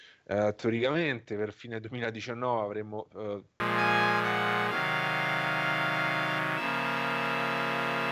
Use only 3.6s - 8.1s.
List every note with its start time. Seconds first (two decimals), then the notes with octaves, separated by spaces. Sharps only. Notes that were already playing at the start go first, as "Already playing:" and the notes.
Already playing: A#2 F3 G#3
3.77 G#5
4.24 F#5
4.70 C3 D#3 F#3 F5
6.56 C#3 F3 A#3 E5